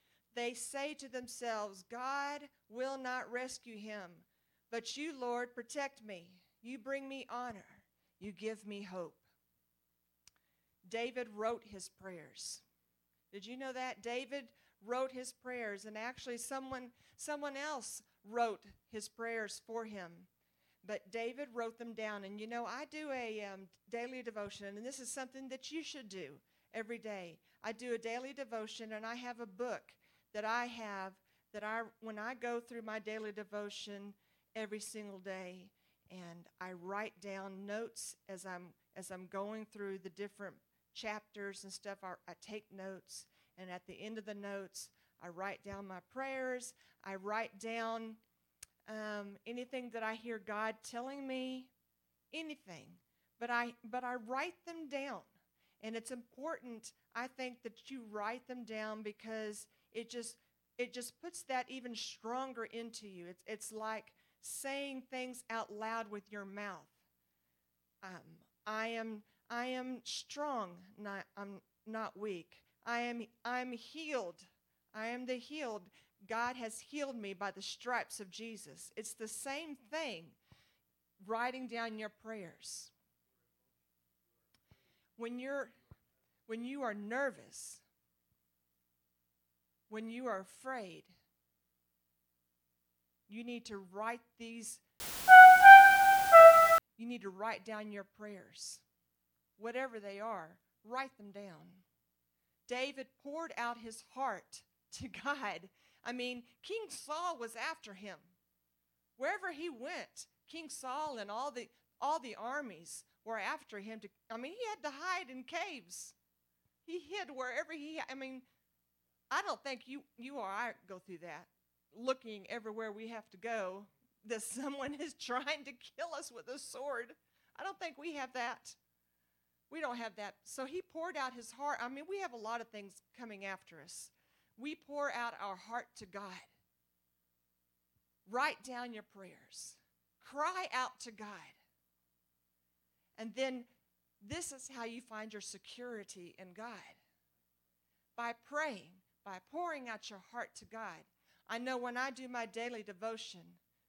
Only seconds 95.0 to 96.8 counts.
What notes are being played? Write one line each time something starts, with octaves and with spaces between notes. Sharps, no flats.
F#5
G5
E5